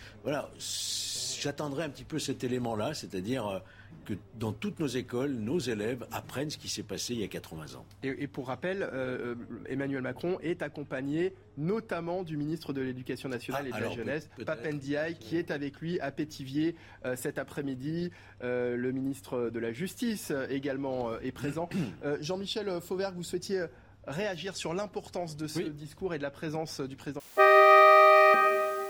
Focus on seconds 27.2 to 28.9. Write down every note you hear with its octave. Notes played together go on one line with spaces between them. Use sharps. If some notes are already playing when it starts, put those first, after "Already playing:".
G4 D#5